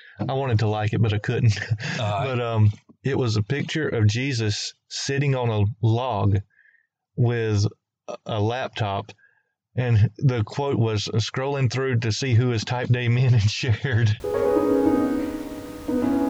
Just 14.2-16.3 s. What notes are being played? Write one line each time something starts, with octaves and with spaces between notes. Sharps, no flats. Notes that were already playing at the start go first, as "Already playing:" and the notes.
G#4 B4
A#4 C#5
G#4 B4
D#4
C#4
B3 D#4
B3 D#4
C#4 E4